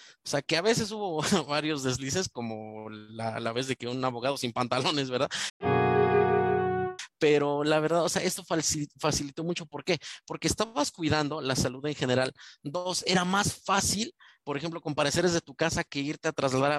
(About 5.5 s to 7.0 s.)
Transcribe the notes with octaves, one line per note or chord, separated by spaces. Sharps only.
F#2 B2 D3 A#3 F#4 G#4